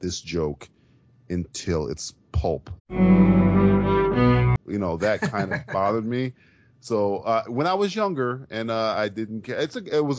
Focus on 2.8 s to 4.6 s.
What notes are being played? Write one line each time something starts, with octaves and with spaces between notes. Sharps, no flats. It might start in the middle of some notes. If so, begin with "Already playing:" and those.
G1 G2 E3 F#3
G3
G3
B1 B2 B3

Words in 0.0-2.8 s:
this joke until it's pulp.